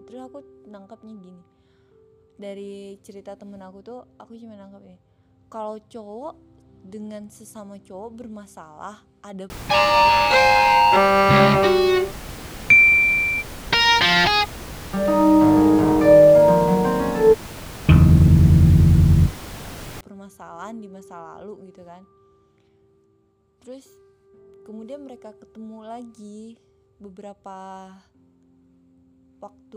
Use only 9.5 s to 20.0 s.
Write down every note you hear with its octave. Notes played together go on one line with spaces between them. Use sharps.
D5 G#5 A#5
C5
G3
C#2
F#4
D7
A#4
F3
G#4
G3
D#4
G#1
G#3
D#1
D5
A#3
F3
F#3
C4
C#4
A4
F#1 E2 D#3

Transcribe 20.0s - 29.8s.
permasalahan di masa lalu gitu kan. Terus kemudian mereka ketemu lagi beberapa waktu